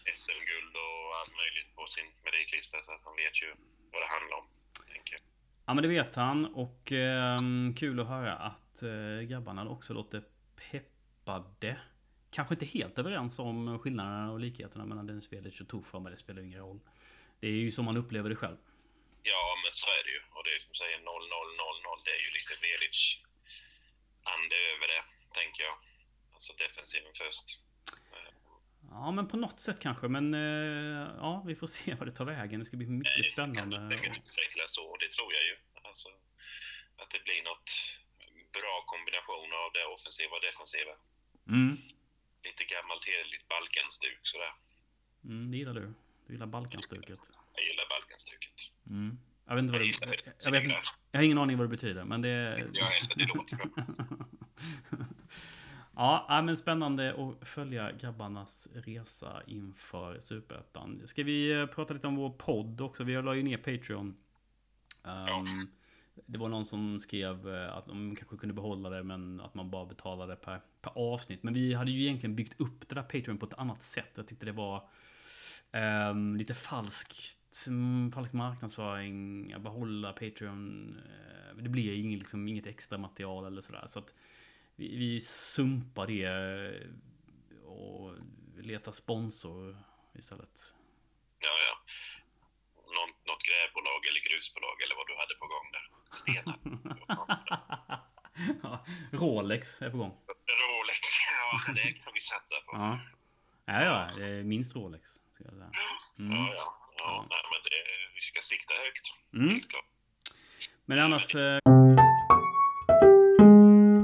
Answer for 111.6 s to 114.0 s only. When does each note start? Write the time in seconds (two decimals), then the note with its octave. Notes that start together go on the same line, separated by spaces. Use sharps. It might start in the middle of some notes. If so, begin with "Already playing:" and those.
111.66 C3
111.98 A5
112.30 C#6
112.89 E5
113.02 G4
113.39 G#3